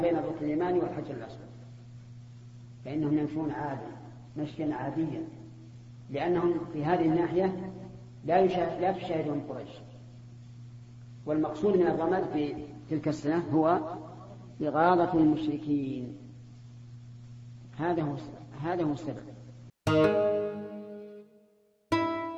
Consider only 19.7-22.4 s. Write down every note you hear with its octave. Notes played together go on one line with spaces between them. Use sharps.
D#3
G#3
E4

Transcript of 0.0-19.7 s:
بين الركن اليماني والحجر الأسود. فإنهم يمشون عادي مشيا عاديا لأنهم في هذه الناحية لا يشاهد لا تشاهدهم قريش. والمقصود من الرمل في تلك السنة هو إغاظة المشركين. هذا هو هذا هو السبب.